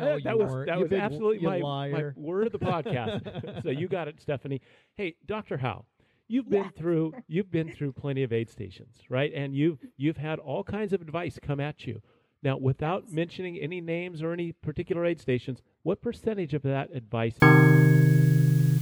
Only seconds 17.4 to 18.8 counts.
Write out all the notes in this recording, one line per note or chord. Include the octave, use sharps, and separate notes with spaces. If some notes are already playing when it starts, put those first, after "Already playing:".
C3 D#3 G#6 C#7